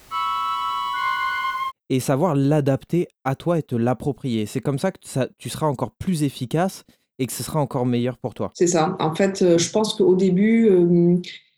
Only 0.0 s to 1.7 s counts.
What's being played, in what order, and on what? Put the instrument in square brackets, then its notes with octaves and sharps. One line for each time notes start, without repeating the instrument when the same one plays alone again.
[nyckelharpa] B5 C#6 [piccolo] E6
[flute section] C6 [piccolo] F#6